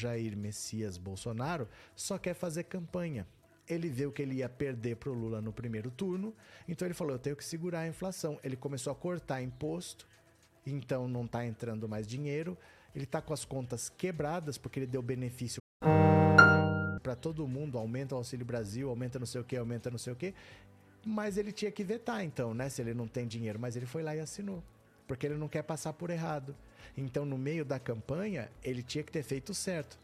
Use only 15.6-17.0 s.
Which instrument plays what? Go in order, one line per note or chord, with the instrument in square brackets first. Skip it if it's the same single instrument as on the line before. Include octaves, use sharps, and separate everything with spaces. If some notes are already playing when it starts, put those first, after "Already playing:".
[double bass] G2 D#3
[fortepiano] F6